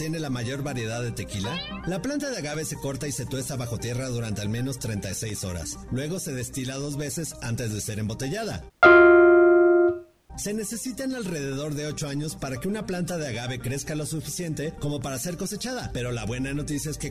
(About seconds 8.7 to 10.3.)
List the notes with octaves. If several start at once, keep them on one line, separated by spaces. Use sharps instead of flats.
F4 F#4 D#5 F5